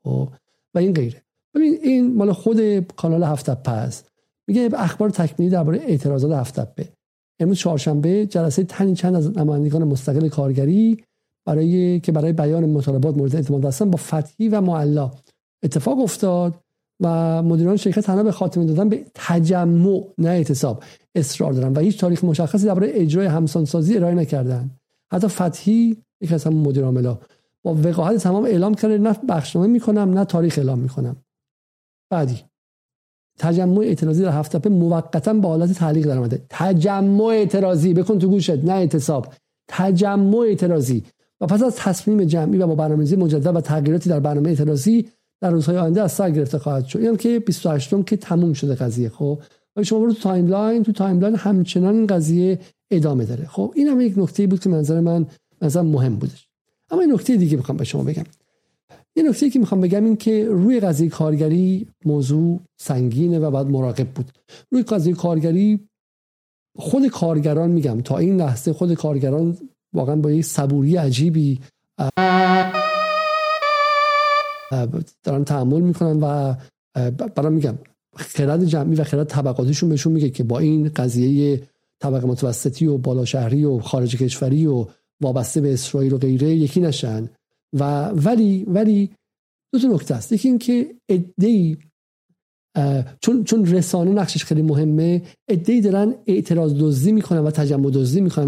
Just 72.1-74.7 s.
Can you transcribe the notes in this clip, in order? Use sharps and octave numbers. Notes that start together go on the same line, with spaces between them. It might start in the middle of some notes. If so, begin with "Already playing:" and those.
F#3
D#5
D5